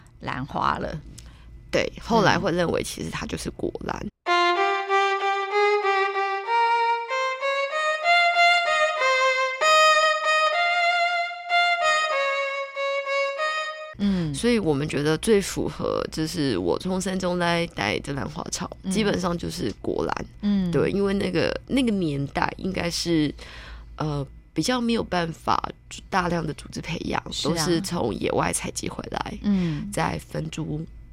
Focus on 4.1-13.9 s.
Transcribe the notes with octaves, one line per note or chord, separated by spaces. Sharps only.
F4
G4
G4
G4
G#4
G4
G4
A#4
C5
C#5
D#5
F5
F5
D#5
C5
D#5
D#5
F5
F5
D#5
C#5
C#5
C#5
D#5